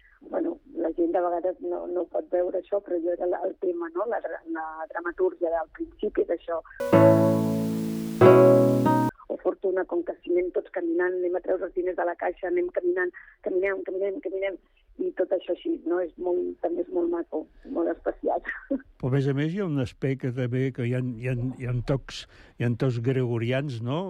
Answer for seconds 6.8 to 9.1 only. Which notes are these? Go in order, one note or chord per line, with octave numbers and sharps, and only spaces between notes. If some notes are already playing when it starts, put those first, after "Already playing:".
Already playing: B3 B4 C#5
A2 E3 A3 C#4
B2 G#3 C#4 E4
D#4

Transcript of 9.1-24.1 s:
o fortuna, com que si anem tots caminant, anem a treure els diners de la caixa, anem caminant, caminem, caminem, caminem, i tot això així, no? És molt, també és molt maco, molt especial. Però a més a més hi ha un aspecte també que hi ha, hi ha, hi ha tocs, hi ha tocs gregorians, no?